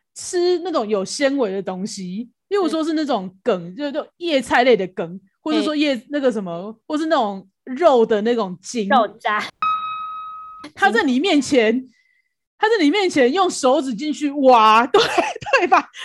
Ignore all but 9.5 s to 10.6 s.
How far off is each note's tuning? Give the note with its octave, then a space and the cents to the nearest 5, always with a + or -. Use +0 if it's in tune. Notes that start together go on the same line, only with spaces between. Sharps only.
D#6 +35